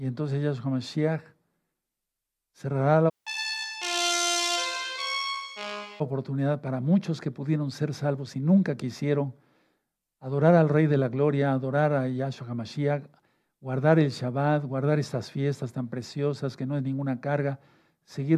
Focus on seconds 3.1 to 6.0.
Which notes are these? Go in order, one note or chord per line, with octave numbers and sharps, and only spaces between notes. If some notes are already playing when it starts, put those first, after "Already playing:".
A5
F4
C5
C#6
G#3